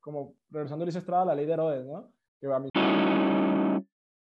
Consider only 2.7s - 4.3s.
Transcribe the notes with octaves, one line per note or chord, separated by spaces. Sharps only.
G3 A3 C#4 D#4 E4 F#4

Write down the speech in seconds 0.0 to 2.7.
como regresando a Luis Estrada, la ley de Herodes, ¿no? Que a mí